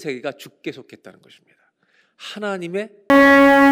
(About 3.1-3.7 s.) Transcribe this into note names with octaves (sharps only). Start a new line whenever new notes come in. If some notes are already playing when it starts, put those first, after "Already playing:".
Already playing: C#4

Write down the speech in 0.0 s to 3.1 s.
세계가 죽게 속했다는 것입니다. 하나님의